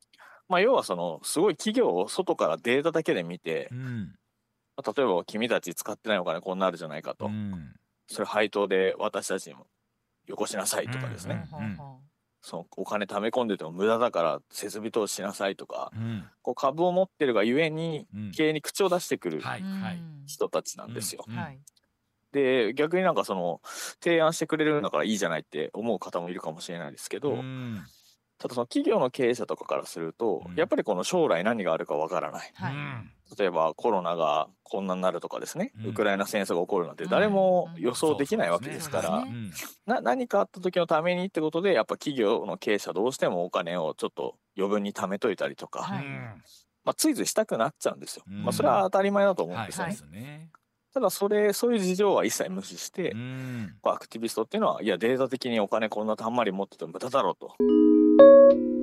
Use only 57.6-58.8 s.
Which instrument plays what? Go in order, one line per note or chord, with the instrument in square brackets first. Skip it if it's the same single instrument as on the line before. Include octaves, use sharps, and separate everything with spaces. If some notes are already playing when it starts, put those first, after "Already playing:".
Already playing: [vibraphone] B3 G#4
D#4
B3
[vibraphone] C5 [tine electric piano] C#5
[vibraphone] F4